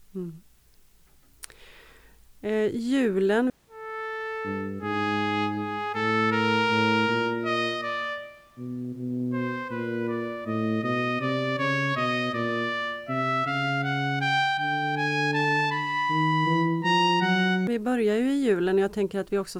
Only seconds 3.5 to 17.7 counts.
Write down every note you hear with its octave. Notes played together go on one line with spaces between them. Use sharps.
A4
G2
G#2 G#4
G#4
A2 A4
A#4
A2
A#2
D#5
D5
B2
B2
C5
A#2 B4
D5
A2 D#5
B2 D#5
C3 D5
C#3 C#5
B2 D#5
A#2 D5
C3 E5
C#3 F5
F#5
G5
D3 G5
G#5
A5
B5
D#3
E3
F3 A#5
F#3 F#5